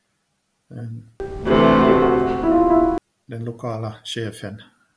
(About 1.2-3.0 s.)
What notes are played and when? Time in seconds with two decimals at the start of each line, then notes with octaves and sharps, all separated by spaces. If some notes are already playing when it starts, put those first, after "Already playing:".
Already playing: G4
1.43 D2 C3 E3 A3
1.79 F#4
1.90 G4
2.01 F#4
2.43 E4
2.52 F4
2.70 E4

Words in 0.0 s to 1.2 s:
Eh,